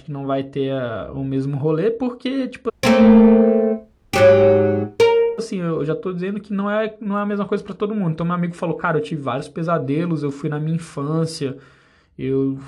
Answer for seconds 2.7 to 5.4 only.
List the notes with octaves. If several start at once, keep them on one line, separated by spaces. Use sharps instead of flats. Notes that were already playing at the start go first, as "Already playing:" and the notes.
A3 A#3 C4
G#2 F#3 G4
A#4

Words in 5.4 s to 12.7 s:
assim, eu já tô dizendo que não é, não é a mesma coisa para todo mundo. Então, meu amigo falou, cara, eu tive vários pesadelos, eu fui na minha infância, eu,